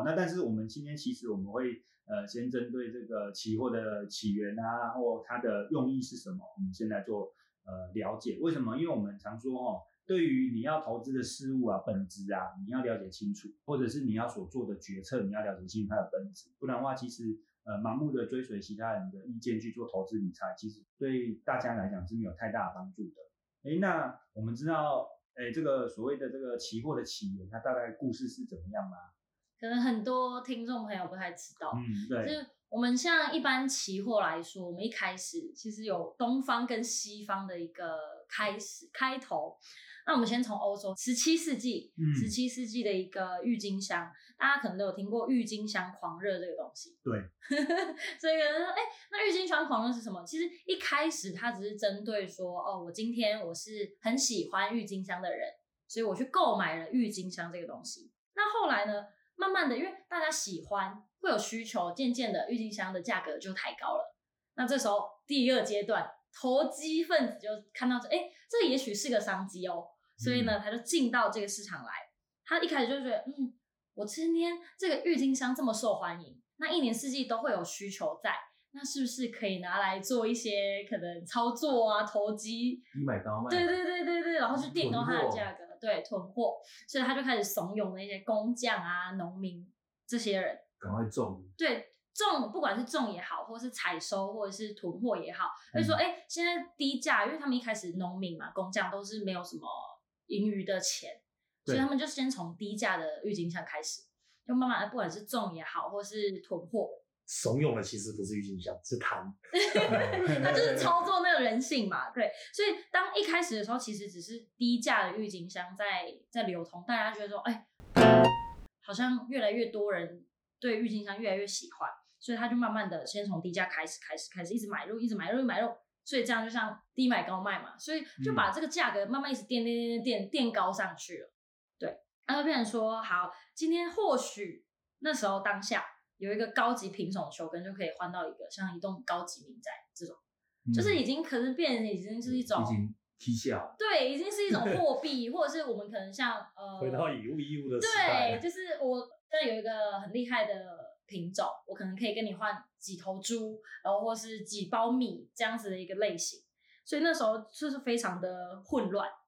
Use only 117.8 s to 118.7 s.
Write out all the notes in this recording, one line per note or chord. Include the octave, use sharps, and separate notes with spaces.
F2 B2 F3 A3
A#5